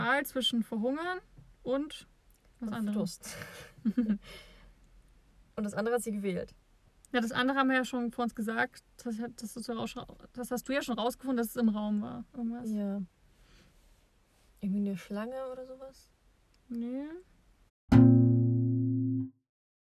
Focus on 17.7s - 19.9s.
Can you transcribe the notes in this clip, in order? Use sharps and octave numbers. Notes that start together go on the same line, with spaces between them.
A#2 C4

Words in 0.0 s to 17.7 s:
Wahl zwischen verhungern und was anderes. Verdurst. Und das andere hat sie gewählt. Ja, das andere haben wir ja schon vor uns gesagt. Das, hat- das, ist ja das hast du ja schon rausgefunden, dass es im Raum war. Irgendwas. Ja. Irgendwie eine Schlange oder sowas? Nee,